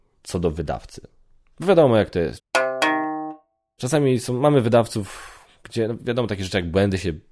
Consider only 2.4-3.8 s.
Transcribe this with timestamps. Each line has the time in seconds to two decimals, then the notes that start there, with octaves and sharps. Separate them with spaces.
2.55 C3
2.82 D#3